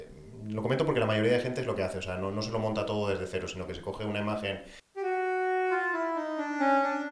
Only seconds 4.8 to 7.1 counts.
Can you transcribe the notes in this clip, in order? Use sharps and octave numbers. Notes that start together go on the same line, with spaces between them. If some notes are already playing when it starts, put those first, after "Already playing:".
G4
F#4
F4
E4
D#4
D4
C#4
D4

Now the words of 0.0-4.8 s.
lo comento porque la mayoría de gente es lo que hace, o sea, no, no se lo monta todo desde cero, sino que se coge una imagen